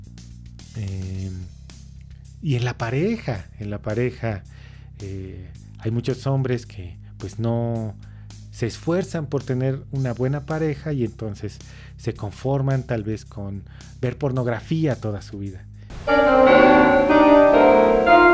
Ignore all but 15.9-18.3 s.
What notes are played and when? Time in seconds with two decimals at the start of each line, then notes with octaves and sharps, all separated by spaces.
16.07 C#4 D4 A#4 D5
16.25 C4
16.46 D#2 C4 D4 F#4 C5 C#5
17.09 D4 D#4 G4
17.51 F#3 A3 B3 E4 A#4 C5
18.07 D#4 F4 F5